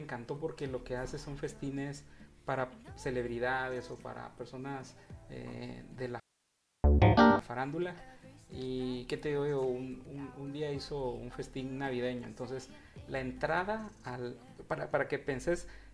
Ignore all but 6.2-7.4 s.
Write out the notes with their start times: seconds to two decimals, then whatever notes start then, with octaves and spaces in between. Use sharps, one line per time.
6.84 D2
7.02 G#2 F3 F#3
7.17 A#3 D4 G4 A#4